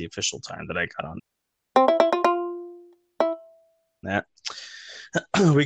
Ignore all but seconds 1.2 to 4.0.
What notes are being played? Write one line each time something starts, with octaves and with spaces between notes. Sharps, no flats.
C4
E4
E4
F4
F4
E4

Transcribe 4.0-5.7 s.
that. we